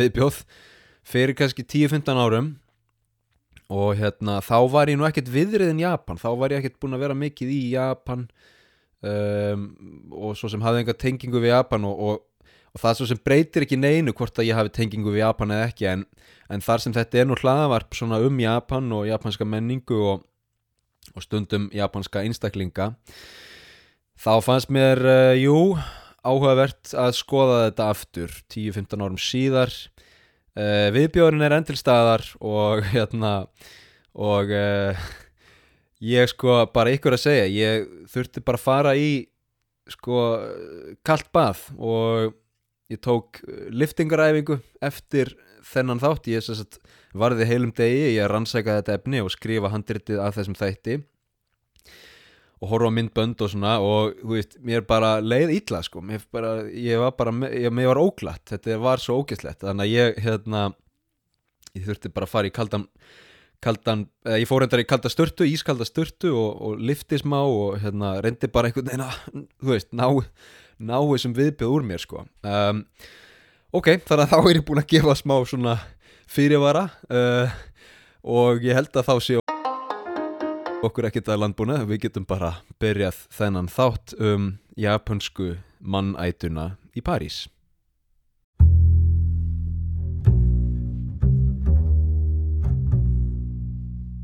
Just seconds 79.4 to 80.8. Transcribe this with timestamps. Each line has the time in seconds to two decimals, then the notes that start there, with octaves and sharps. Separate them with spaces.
79.48 D#4
79.65 C4
79.90 G#3
80.05 F4
80.16 G#3 D#4
80.40 G#3 D#4
80.66 F3 F4